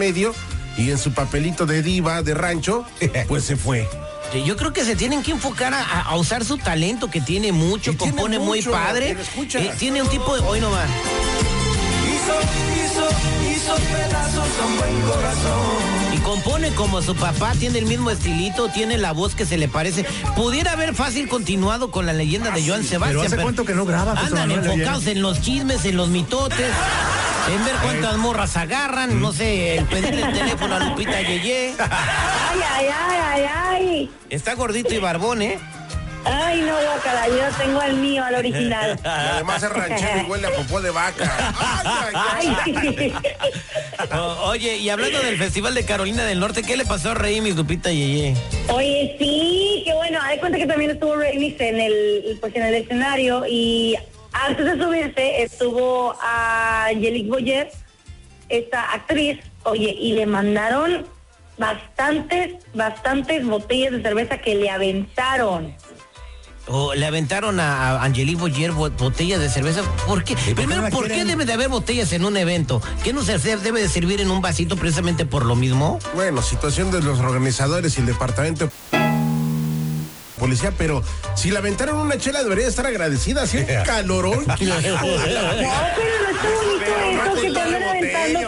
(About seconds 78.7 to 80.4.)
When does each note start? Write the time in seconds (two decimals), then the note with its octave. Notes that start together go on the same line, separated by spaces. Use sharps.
78.93 D#2 E5 G#5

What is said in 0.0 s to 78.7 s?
medio y en su papelito de diva, de rancho, pues se fue. Yo creo que se tienen que enfocar a, a usar su talento, que tiene mucho, Y tiene compone muy padre. Eh, tiene un tipo de. Hoy nomás. Hizo, hizo, hizo pedazos a un buen corazón. Y compone como su papá, tiene el mismo estilito, tiene la voz que se le parece. Pudiera haber fácil continuado con la leyenda de Joan Sebastián. hace cuánto que no graba, José Andan Manuel, enfocados en los chismes, en los mitotes, en ver cuántas morras agarran, no sé, el pedirle el teléfono a Lupita Yeye. Ay, ay, ay, ay, ay. Está gordito y barbón, ¿eh? Ay, no, guacala, yo tengo al mío, al original. Y además es ranchero y huele a popó de vaca. Ay, ay, ay. Ay. O- oye, y hablando del Festival de Carolina del Norte, ¿qué le pasó a Rey, mi Lupita Yeye? Oye, sí, qué bueno. Hay cuenta que también estuvo Remix en el, pues en el escenario y antes de subirse estuvo a Angelique Boyer, esta actriz, oye, y le mandaron bastantes, bastantes botellas de cerveza que le aventaron. O le aventaron a, Angelique Boyer bo- botellas de cerveza. ¿Por qué? Primero, ¿por qué debe de haber botellas en un evento? ¿Qué no se debe de servir en un vasito precisamente por lo mismo? Bueno, situación de los organizadores y el departamento de